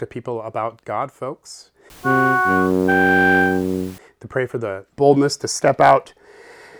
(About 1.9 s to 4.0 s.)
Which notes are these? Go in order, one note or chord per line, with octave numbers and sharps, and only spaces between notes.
C3 F#4
F#2
G5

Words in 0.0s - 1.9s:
to people about God folks.